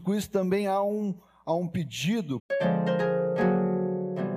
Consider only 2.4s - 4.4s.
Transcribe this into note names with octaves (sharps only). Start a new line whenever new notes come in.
C#5
D3 F3 G#3 B3 C5 D5
A#4 C5
G#4 A#4
D3 F#3 A#3 F#4 G#4
C3 E3 G3 B3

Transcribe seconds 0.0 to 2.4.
com isso também há um, há um pedido